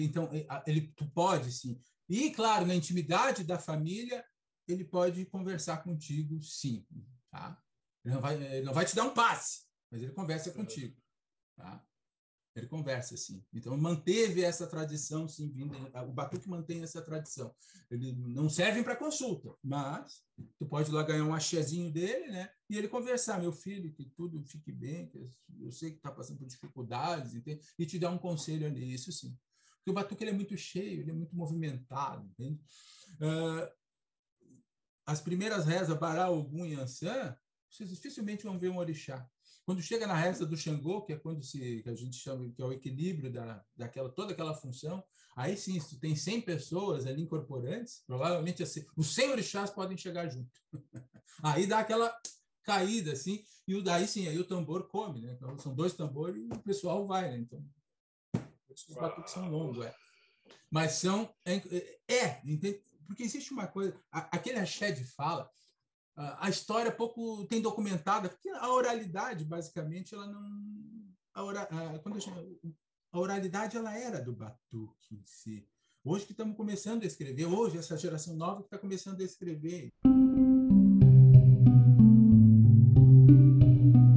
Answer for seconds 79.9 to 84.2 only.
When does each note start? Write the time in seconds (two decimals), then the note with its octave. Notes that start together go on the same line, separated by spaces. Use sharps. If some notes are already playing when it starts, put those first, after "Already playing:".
80.05 C4
80.37 C4
80.70 G3
81.01 C3
81.34 B2
81.66 B3
81.99 A3
82.32 A2
82.65 C3
82.96 C3
83.29 D4
83.61 B2
83.94 B3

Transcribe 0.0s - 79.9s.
Então, ele tu pode, sim. E, claro, na intimidade da família, ele pode conversar contigo, sim. Tá? Ele não vai, ele não vai te dar um passe, mas ele conversa contigo. Tá? Ele conversa assim. Então manteve essa tradição, sim, vindo, o Batuque mantém essa tradição. Ele não serve para consulta, mas tu pode lá ganhar um axézinho dele, né? E ele conversar, meu filho, que tudo fique bem, que eu sei que está passando por dificuldades, entende? E te dar um conselho ali, isso sim. Porque o Batuque ele é muito cheio, ele é muito movimentado, entende? Uh, as primeiras rezas, Bará, Ogum e Ansan, vocês dificilmente vão ver um orixá. Quando chega na reza do Xangô, que é quando se, que a gente chama que é o equilíbrio da, daquela toda aquela função, aí sim, tu tem 100 pessoas ali incorporantes, provavelmente assim, os 100 orixás podem chegar junto. aí dá aquela caída assim, e daí sim, aí o tambor come, né? Então são dois tambores e o pessoal vai, né? Então os batuques são longos, é. Mas são é, é porque existe uma coisa, aquele axé de fala, a história pouco tem documentada, porque a oralidade, basicamente, ela não. A, ora, a, a oralidade ela era do Batuque em si. Hoje que estamos começando a escrever, hoje essa geração nova que está começando a escrever,